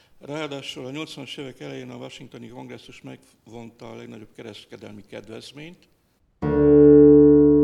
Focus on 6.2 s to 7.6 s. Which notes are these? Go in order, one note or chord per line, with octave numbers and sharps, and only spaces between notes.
D2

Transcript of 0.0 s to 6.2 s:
Ráadásul a 80-as évek elején a Washingtoni kongresszus megvonta a legnagyobb kereskedelmi kedvezményt